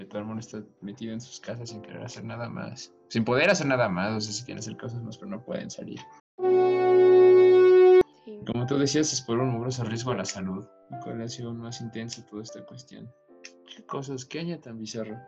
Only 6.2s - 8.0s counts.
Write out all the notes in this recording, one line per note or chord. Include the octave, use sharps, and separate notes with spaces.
B2 A3 C#4 F#4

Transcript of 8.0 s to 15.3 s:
sí. Como tú decías, es por un mugroso riesgo a la salud. ¿Y cuál ha sido más intenso toda esta cuestión? ¿Qué cosas? ¿Qué año tan bizarro?